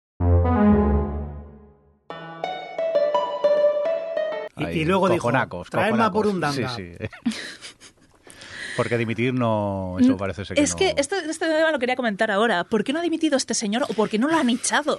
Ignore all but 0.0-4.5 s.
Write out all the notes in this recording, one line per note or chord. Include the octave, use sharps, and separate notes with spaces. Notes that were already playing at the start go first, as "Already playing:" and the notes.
F2
B3
G#3
D2
E3
F#5
E5
D5
B5
D5
D5
E5
D#5
A4